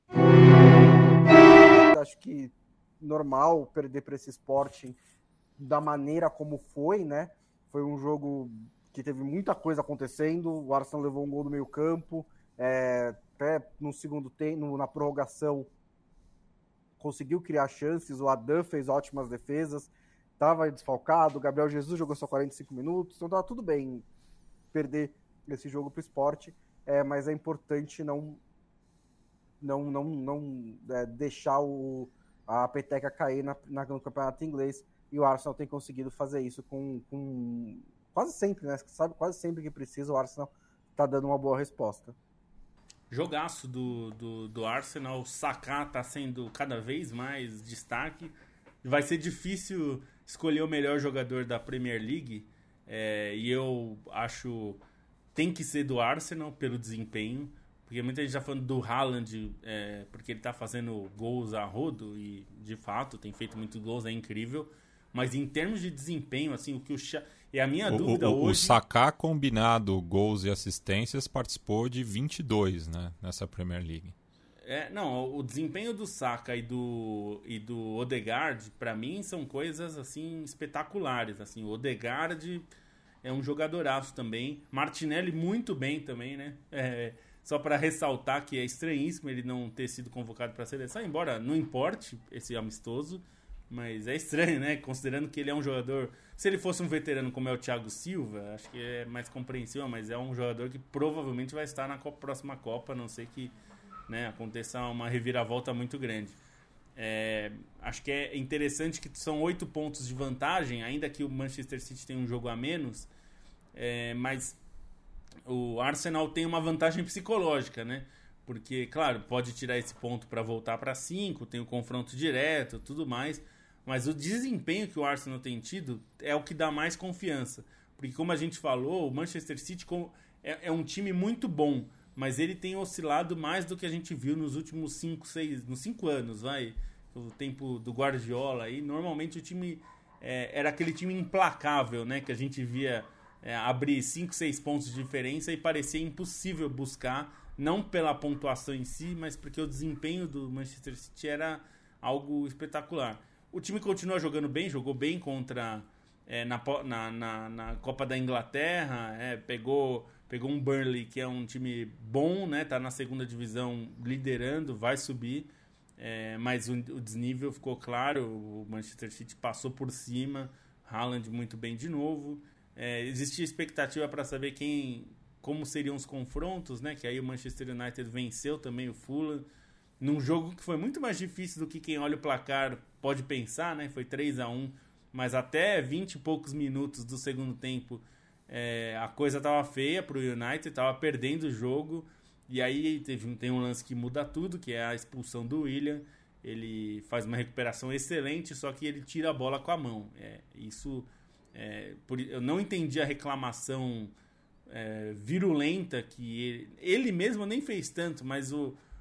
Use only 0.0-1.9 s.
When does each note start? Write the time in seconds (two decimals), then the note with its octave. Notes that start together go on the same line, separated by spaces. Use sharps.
0.15 C3 E3 F#4
1.28 D#4 E4 F#4 G4 E5